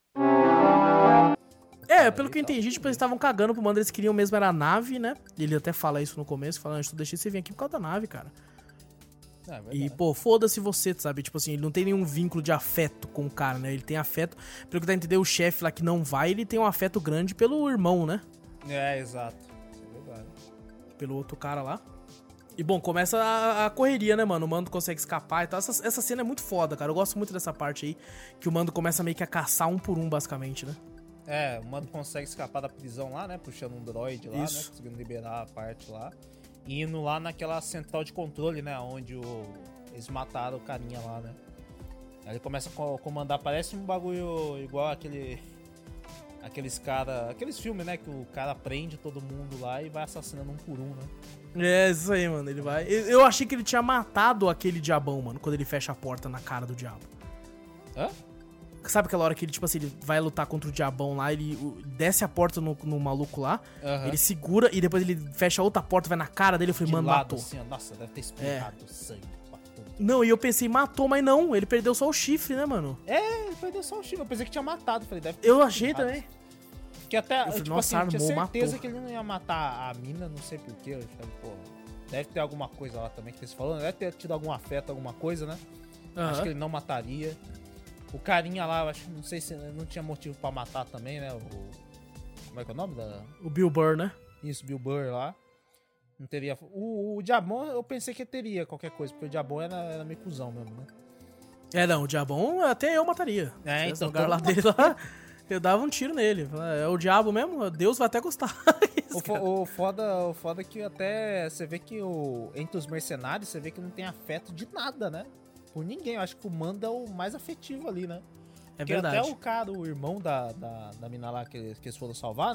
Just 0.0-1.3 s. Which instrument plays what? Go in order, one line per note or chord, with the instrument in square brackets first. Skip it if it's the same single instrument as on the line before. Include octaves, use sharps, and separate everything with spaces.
[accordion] C3 [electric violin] C#4
[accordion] E3
[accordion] G3 [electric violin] D4
[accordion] E3
[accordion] A#3 [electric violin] D4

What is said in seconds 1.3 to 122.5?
É, pelo que eu e tal. entendi, tipo, eles estavam cagando pro mando, eles queriam mesmo era a nave, né? Ele até fala isso no começo, falando, eu deixei você vir aqui por causa da nave, cara. É, E, verdade. pô, foda-se você, sabe? Tipo assim, ele não tem nenhum vínculo de afeto com o cara, né? Ele tem afeto, pelo que dá a entender, o chefe lá que não vai, ele tem um afeto grande pelo irmão, né? É, exato. Pelo outro cara lá. E, bom, começa a, a correria, né, mano? O mando consegue escapar e tal. Essa, essa cena é muito foda, cara. Eu gosto muito dessa parte aí, que o mando começa meio que a caçar um por um, basicamente, né? É, o mando consegue escapar da prisão lá, né? Puxando um droid lá, Isso. né? Conseguindo liberar a parte lá. E indo lá naquela central de controle, né? Onde o... eles mataram o carinha lá, né? Aí ele começa a co- comandar, parece um bagulho igual aquele. Aqueles cara. Aqueles filmes, né? Que o cara prende todo mundo lá e vai assassinando um por um, né? É, isso aí, mano. Ele vai. Eu achei que ele tinha matado aquele diabão, mano, quando ele fecha a porta na cara do diabo. Hã? Sabe aquela hora que ele, tipo assim, ele vai lutar contra o diabão lá, ele desce a porta no, no maluco lá, Aham. ele segura e depois ele fecha outra porta, vai na cara dele, eu falei, De mano, lado, matou. assim. Nossa, deve ter espirrado sangue pra tudo. Não, e eu pensei, matou, mas não, ele perdeu só o chifre, né, mano? É, ele perdeu só o chifre. Eu pensei que tinha matado. Falei, deve ter Eu achei espirrado. também. Que até, falei, tipo nossa, assim, eu tinha armou, certeza matou. que ele não ia matar a mina, não sei porquê. Eu falei, pô, deve ter alguma coisa lá também que você falou, deve ter tido algum afeto, alguma coisa, né? Acho que ele não mataria. O carinha lá, eu acho que não sei se não tinha motivo pra matar também, né? O, como é que é o nome da. O Bill Burr, né? Isso, Bill Burr lá. Não teria. O, o Diabon eu pensei que teria qualquer coisa, porque o Diabon era, era meio cuzão mesmo, né? É, não, o diabão até eu mataria. É, então, lugar lá dele lá, eu dava um tiro nele. É o diabo mesmo, Deus vai até gostar. O, fo- o foda, o foda é que até você vê que o, entre os mercenários, você vê que não tem afeto de nada, né? Por ninguém. Eu acho que o Manda é o mais afetivo ali, né? É Porque verdade. até o cara, o irmão da, da, da mina lá que, que eles foram salvar,